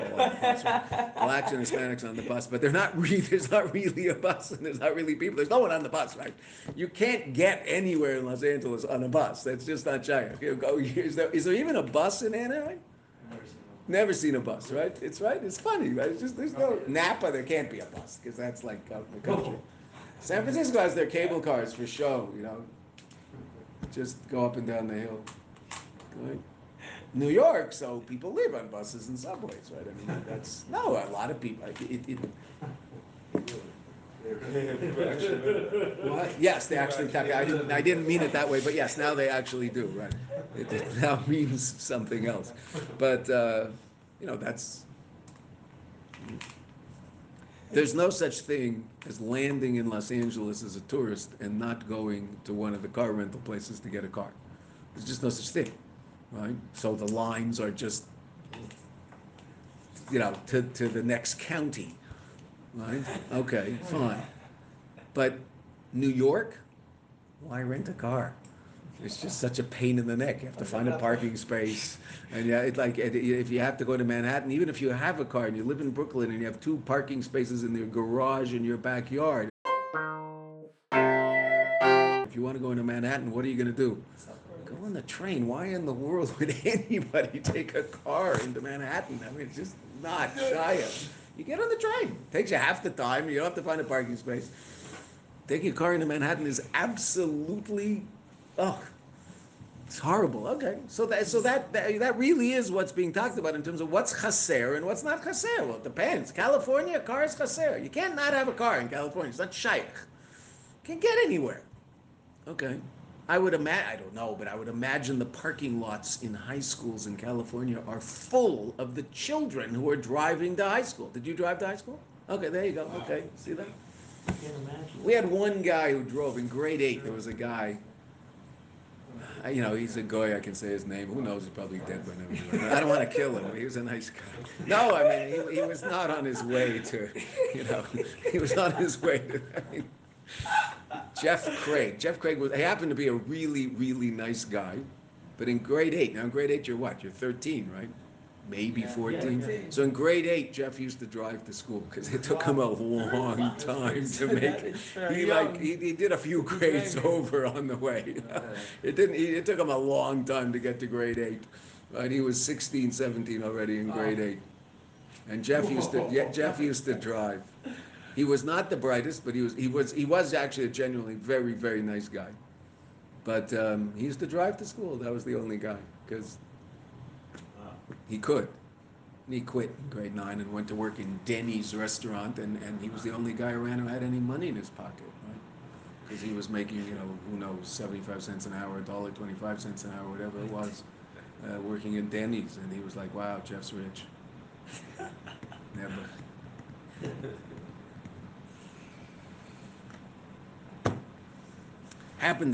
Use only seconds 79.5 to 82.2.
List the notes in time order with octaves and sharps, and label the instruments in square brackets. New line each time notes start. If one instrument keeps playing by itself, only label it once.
[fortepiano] C5 C6
[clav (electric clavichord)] D#3
[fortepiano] C3 [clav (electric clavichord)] G3 F4 A4 [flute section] E5
[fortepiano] C3 [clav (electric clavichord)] F3 [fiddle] G4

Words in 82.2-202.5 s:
if you want to go into Manhattan, what are you going to do? Go on the train. Why in the world would anybody take a car into Manhattan? I mean, it's just not Shia. You get on the train. It takes you half the time. You don't have to find a parking space. Taking a car into Manhattan is absolutely, oh, it's horrible. Okay, so that so that, that that really is what's being talked about in terms of what's chaser and what's not chaser. Well, it depends. California, car is chaser. You can't not have a car in California. It's not shaykh. Can't get anywhere. Okay, I would imagine, I don't know, but I would imagine the parking lots in high schools in California are full of the children who are driving to high school. Did you drive to high school? Okay, there you go. Okay, see that? Imagine. We had one guy who drove in grade eight. There was a guy. You know, he's a guy. I can say his name. Who knows? He's probably dead by now. I don't want to kill him. He was a nice guy. No, I mean, he, he was not on his way to, you know, he was on his way to. I mean, Jeff Craig. Jeff Craig was. He happened to be a really, really nice guy, but in grade eight. Now, in grade eight, you're what? You're 13, right? Maybe Yeah. 14. Yeah. So in grade eight, Jeff used to drive to school because it took him a long time to make. Very He like he, he did a few grades over on the way. It didn't. He, it took him a long time to get to grade eight, and he was 16, 17 already in grade Oh. eight. And Jeff used to. Yeah, Jeff used to drive. He was not the brightest, but he was. He was. He was actually a genuinely very, very nice guy. But um, he used to drive to school. That was the only guy because Wow. He could. And he quit in grade nine and went to work in Denny's restaurant, and, and he was the only guy around who had any money in his pocket, right? Because he was making, you know, who knows, 75 cents an hour, a dollar 25 cents an hour, whatever it was, uh, working in Denny's. And he was like, wow, Jeff's rich. Never. Happened